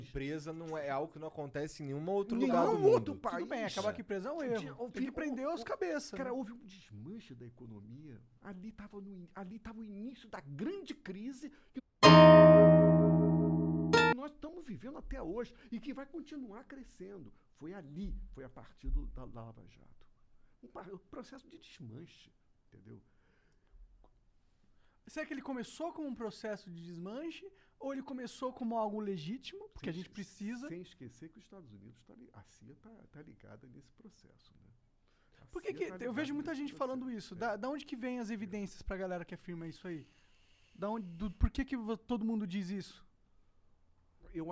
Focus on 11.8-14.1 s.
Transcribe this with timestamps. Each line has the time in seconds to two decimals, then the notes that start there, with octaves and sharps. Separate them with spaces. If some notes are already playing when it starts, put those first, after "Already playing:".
12.03 E2 D#4 D#5 C6
13.93 A#4 A5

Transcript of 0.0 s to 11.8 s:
um des- empresa não é algo que não acontece em nenhum outro Nenhum lugar do mundo. outro país. Tudo bem, acabar com a empresa é um erro. Tem que prender os cabeças. Cara, né? houve um desmanche da economia. Ali estava ali tava o início da grande crise que